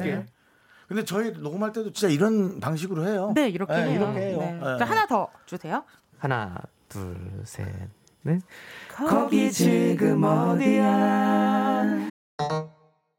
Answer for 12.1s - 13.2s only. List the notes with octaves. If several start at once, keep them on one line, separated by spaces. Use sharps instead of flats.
D3
D#3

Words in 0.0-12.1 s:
네. 근데 저희 녹음할 때도 진짜 이런 방식으로 해요. 네, 이렇게 네, 해요. 이렇게 해요. 네. 네. 자, 하나 더 주세요. 하나, 둘, 셋, 넷. 거기 지금 어디야?